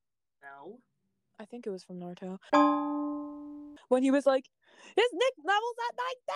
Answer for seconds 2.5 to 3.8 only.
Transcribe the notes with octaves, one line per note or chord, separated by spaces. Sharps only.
D4 D5 G#5 A5 C6 D#6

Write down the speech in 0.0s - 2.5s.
No. I think it was from Naruto.